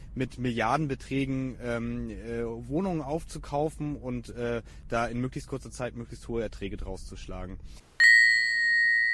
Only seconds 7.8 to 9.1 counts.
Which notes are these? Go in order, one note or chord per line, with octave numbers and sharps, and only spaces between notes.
A#6 B6